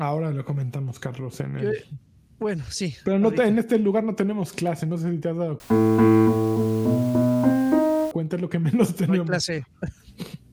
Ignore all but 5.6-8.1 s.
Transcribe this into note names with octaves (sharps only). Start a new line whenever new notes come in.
A2
A2
A2
A2
B2
B2
C4
D#4